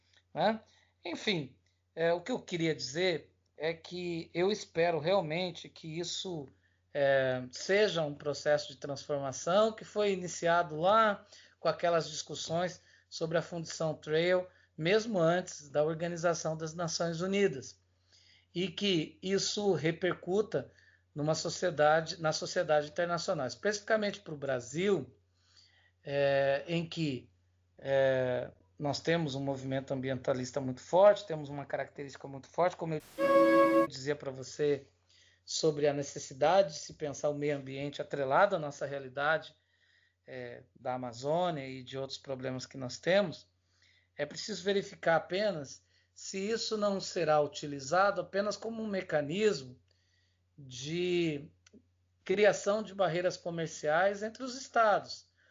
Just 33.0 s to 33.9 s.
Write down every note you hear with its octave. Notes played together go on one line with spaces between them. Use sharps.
E4 C#5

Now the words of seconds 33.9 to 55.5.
dizia para você, sobre a necessidade de se pensar o meio ambiente atrelado à nossa realidade é, da Amazônia e de outros problemas que nós temos, é preciso verificar apenas se isso não será utilizado apenas como um mecanismo de criação de barreiras comerciais entre os estados.